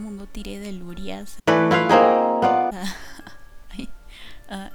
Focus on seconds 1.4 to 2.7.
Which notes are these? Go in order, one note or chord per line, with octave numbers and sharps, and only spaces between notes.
E3 A3 B4 D5
E4 F4 B4 F5
A#3 C4 D#4 G#4
B3 F4 D5